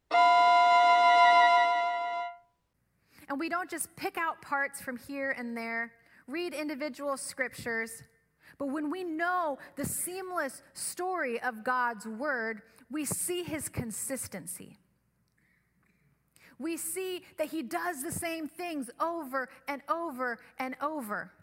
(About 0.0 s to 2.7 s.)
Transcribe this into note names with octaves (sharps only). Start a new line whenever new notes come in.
F5 B5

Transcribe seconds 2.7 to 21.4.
and we don't just pick out parts from here and there, read individual scriptures, but when we know the seamless story of God's word, we see his consistency. We see that he does the same things over and over and over.